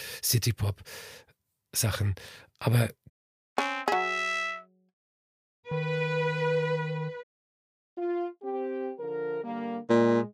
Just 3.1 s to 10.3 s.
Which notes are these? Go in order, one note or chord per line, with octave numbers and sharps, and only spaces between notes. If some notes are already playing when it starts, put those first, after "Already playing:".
C4 C#4
F#3 G#4 E5
D#3 B4
F4
C4 G4
D3 F3 A#4
D3 G3 A#3
A#2 G#3